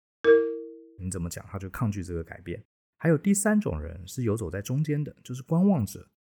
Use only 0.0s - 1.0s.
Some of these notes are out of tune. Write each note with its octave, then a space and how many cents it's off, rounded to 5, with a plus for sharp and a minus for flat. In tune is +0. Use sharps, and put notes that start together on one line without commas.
E4 +0 A#4 -20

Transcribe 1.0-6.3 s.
你怎么讲他就抗拒这个改变。还有第三种人是游走在中间的，就是观望者。